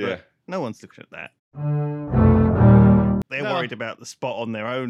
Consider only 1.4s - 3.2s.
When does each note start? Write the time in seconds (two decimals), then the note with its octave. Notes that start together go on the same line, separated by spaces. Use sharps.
1.57 D3
2.10 F1 B1 F2 A3
2.54 D#2 A#2 G3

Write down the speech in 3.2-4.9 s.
They're No. worried about the spot on their own.